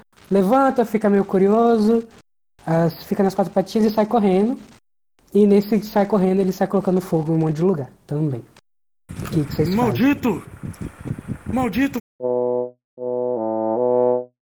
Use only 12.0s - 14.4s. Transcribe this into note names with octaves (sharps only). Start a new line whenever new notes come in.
B2
B2
A2
B2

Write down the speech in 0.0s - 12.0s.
levanta, fica meio curioso, ah, fica nas quatro patinhas e sai correndo. E nesse que sai correndo, ele sai colocando fogo em um monte de lugar também. O que, que vocês fazem? Maldito!